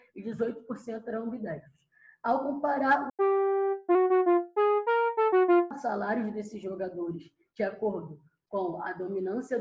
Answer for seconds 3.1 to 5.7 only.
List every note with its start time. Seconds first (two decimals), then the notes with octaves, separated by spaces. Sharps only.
3.19 G4
3.89 F4
3.95 F#4
4.10 F#4
4.26 F4
4.56 G#4
4.87 A#4
5.17 A4
5.32 F#4
5.48 F4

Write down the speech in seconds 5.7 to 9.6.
os salários desses jogadores de acordo com a dominância